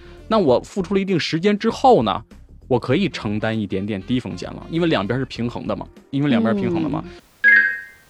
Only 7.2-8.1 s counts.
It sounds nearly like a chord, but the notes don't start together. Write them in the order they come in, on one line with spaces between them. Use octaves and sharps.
G#6 C7 A#6 G6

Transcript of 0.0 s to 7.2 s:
那我付出了一定时间之后呢？我可以承担一点点低风险了，因为两边是平衡的嘛，因为两边是平衡的嘛。